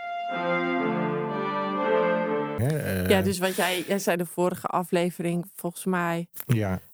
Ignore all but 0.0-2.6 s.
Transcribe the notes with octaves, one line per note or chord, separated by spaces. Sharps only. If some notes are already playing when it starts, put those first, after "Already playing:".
Already playing: F5
F3 C4
D3 F3 A3 D4
G3 D4 D5
F3 A3 D4 C5
D3 A4